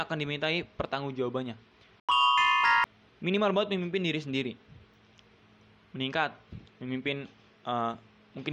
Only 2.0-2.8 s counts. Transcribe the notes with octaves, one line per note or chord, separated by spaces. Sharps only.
B5 C#6 D#6 F7 G7
C6 A6 C7 D#7
A#5 F6 G#6 A#6 B6